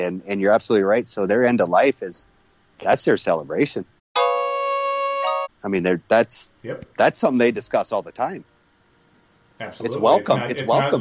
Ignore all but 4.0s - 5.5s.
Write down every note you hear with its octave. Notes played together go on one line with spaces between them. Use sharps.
B4 C#5 F5 G#5 B5 D#6
D#5 F#5 A#5 D#6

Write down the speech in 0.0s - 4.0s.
And and you're absolutely right. So their end of life is that's their celebration.